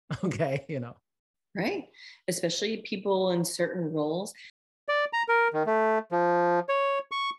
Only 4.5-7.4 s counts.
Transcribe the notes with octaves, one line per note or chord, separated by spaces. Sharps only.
D5
A#5
A#4
D#3
A3
F3
C#5
C#6